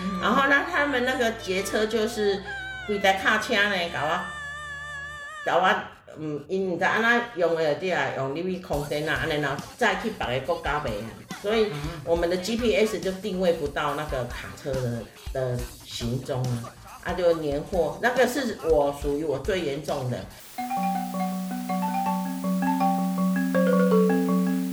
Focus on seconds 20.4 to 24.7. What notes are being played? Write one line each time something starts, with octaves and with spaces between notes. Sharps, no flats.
B3 F#5
G5
F#3
G5
B3 F#5
F#3
F#5
F#3
B3
F#3 F#5
A5
B3
G5
F#3 A5
C4
F#3
C4 A5
F#3 G5
F#3
F#3
C4
F#3 C5
B4
F#3
B4
F#3 A4
C4
F#3
C4